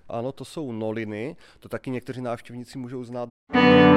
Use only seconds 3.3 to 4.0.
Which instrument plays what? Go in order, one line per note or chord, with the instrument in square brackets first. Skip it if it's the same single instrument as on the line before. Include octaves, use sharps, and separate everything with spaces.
[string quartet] F#2 D3 G3 D4 [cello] B3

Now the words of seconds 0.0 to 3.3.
Ano, to jsou noliny, to taky někteří návštěvníci můžou znát.